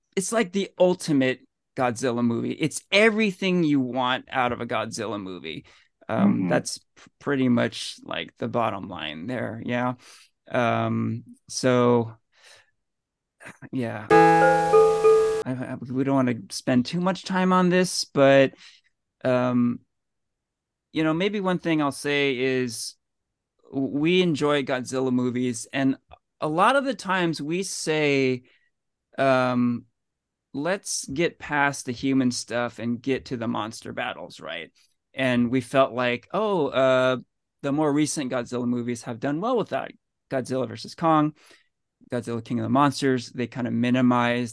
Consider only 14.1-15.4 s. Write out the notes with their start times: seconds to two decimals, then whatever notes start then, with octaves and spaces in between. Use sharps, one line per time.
14.11 E3 A4
14.42 C5
14.73 A4
15.04 A4